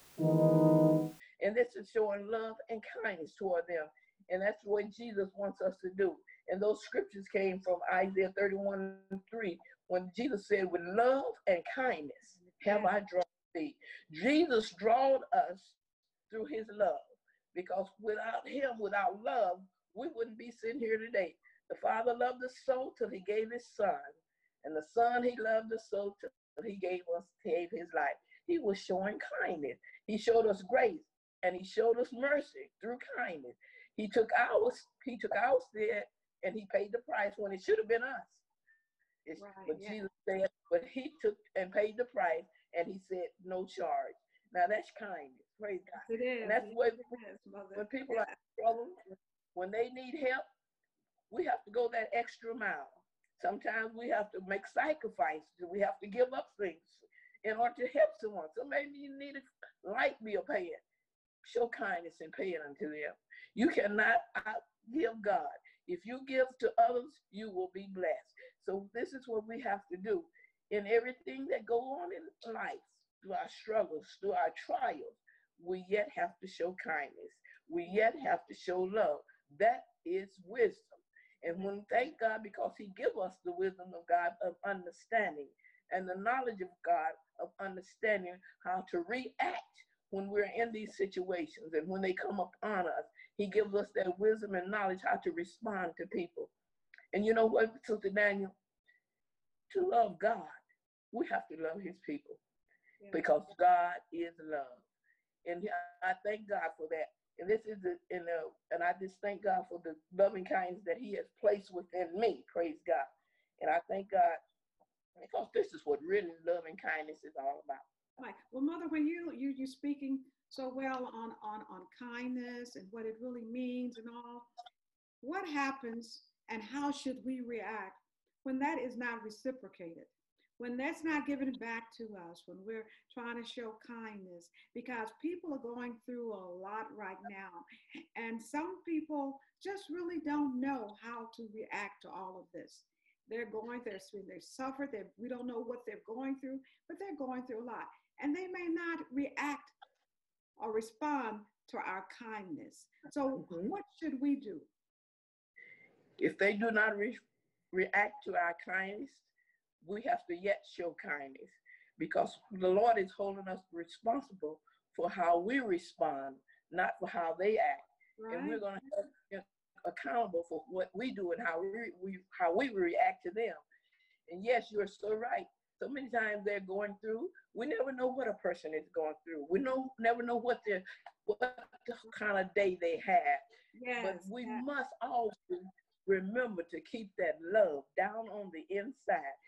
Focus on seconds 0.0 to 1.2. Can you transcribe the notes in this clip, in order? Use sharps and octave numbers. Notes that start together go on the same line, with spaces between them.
D#3 E3 G#3 B3 D#4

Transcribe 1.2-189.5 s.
And this is showing love and kindness toward them. And that's what Jesus wants us to do. And those scriptures came from Isaiah 31 3, when Jesus said, With love and kindness have I drawn thee. Jesus drawed us through his love. Because without him, without love, we wouldn't be sitting here today. The Father loved us so till he gave his son. And the Son, he loved us so till he gave us, gave his life he was showing kindness. He showed us grace and he showed us mercy through kindness. He took ours, he took our sin and he paid the price when it should have been us. It's, right, but yeah. Jesus said, but he took and paid the price and he said, no charge. Now that's kindness. Praise God. It is. And that's what when people yeah. are in trouble, when they need help, we have to go that extra mile. Sometimes we have to make sacrifices. We have to give up things in order to help someone. So maybe you need a light bill paying. Show kindness and pay it unto them. You cannot outgive God. If you give to others, you will be blessed. So this is what we have to do in everything that go on in life, through our struggles, through our trials. We yet have to show kindness. We yet have to show love. That is wisdom. And when thank God because He give us the wisdom of God of understanding and the knowledge of God of understanding how to react when we're in these situations and when they come upon us. He gives us that wisdom and knowledge how to respond to people. And you know what, Sister Daniel? To love God, we have to love his people yeah. because God is love. And I thank God for that. And this is the, in the, uh, and I just thank God for the loving kindness that he has placed within me. Praise God. And I thank God because this is what really loving kindness is all about. Well, Mother, when you you you speaking so well on on on kindness and what it really means and all, what happens and how should we react when that is not reciprocated? When that's not given back to us, when we're trying to show kindness, because people are going through a lot right now. And some people just really don't know how to react to all of this they're going through, they suffer, they, we don't know what they're going through, but they're going through a lot. And they may not react or respond to our kindness. So, mm-hmm. what should we do? If they do not re- react to our kindness, we have to yet show kindness because the Lord is holding us responsible for how we respond, not for how they act. Right. And we're going to be accountable for what we do and how we, we how we react to them. And yes, you're so right. So many times they're going through. We never know what a person is going through. We know never know what the what kind of day they had. Yes, but we yes. must always remember to keep that love down on the inside.